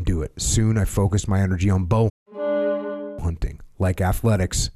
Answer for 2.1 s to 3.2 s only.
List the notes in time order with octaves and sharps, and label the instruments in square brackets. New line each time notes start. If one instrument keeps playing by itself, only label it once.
[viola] G#3 D4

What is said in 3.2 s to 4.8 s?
hunting. Like athletics,